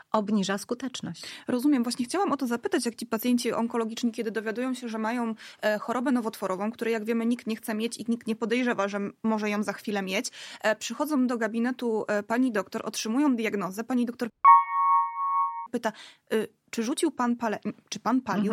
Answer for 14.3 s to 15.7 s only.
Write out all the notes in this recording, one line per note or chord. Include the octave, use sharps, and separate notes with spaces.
A#5 C#6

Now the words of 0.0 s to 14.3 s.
Obniża skuteczność. Rozumiem. Właśnie chciałam o to zapytać, jak ci pacjenci onkologiczni, kiedy dowiadują się, że mają e, chorobę nowotworową, której jak wiemy nikt nie chce mieć i nikt nie podejrzewa, że może ją za chwilę mieć, e, przychodzą do gabinetu e, pani doktor, otrzymują diagnozę, pani doktor